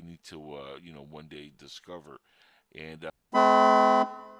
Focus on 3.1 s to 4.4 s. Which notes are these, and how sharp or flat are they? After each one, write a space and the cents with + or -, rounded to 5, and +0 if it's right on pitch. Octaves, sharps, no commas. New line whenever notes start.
A3 -45 C4 -30 B5 +20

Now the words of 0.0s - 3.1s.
need to, uh, you know, one day discover. And